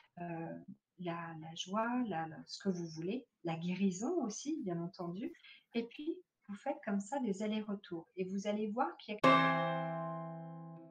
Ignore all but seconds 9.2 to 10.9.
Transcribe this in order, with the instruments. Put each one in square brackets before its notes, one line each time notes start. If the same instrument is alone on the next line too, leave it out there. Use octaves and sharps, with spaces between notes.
[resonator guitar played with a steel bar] E3 C4 C5